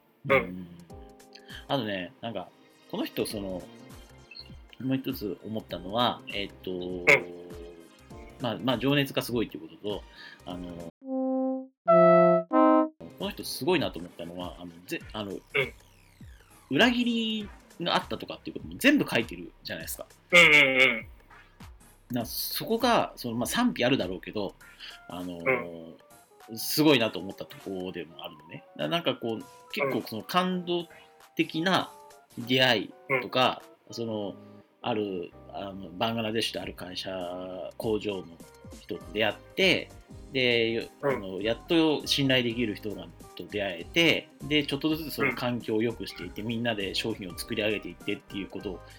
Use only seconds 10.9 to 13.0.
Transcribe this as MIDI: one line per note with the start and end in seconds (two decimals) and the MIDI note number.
11.04 11.62 60
11.89 12.37 53
11.89 12.38 76
12.53 12.80 60
12.53 12.82 63